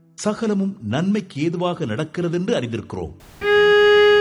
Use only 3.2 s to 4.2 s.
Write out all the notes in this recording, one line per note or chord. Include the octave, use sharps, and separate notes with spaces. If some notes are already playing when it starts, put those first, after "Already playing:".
G#4